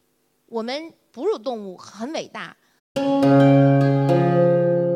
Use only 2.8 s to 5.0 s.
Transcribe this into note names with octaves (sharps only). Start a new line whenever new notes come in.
C#4
C#3
G5
G#4
F3